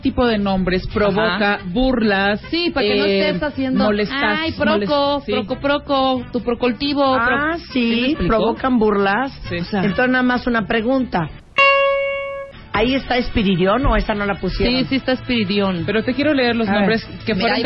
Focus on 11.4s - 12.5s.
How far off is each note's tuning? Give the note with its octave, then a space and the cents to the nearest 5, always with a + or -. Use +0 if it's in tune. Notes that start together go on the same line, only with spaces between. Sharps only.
C#5 +0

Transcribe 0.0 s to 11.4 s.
tipo de nombres provoca burlas. Sí, para que no eh, estés haciendo. molestas- Ay, proco, molest- sí. proco, proco, tu procoltivo. Ah, pro- ¿Sí provocan burlas. Sí. O sea, Entonces nada más una pregunta.